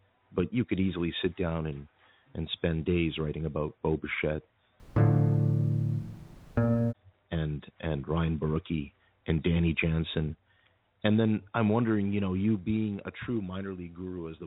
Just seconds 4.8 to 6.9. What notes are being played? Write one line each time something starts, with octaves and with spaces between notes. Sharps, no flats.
A2 D3 F3
A#2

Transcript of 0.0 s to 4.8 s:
But you could easily sit down and and spend days writing about Bo Bichette